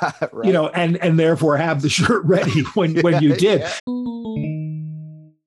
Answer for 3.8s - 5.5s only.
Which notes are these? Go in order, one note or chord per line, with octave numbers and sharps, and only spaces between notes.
B3
A#3
A3
D3
D#3